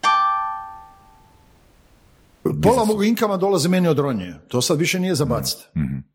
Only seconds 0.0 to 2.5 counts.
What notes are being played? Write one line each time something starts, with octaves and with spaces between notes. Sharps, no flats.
G5 A5 D6